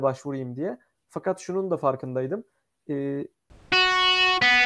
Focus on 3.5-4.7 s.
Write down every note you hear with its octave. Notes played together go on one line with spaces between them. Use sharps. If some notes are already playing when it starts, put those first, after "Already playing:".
F#4
B3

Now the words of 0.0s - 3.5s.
başvurayım diye. Fakat şunun da farkındaydım. E,